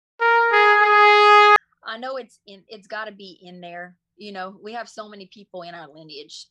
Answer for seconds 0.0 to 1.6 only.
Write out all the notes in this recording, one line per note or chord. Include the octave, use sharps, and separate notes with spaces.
A#4
G#4
G#4